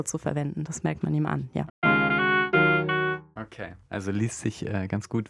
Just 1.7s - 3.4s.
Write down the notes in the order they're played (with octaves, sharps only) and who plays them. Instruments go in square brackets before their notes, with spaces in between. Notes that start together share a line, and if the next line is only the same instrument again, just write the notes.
[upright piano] D#2 C#3 G#3 [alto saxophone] F4
[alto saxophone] F4
F#4
[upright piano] D#2 D#3 F#3 [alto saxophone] F4
[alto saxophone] F#4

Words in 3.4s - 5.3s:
Okay, also liest sich äh, ganz gut.